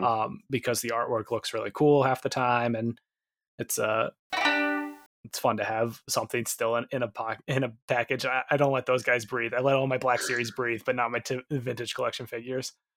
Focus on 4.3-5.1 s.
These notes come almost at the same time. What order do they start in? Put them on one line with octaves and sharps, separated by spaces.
F#4 E4 G4 D4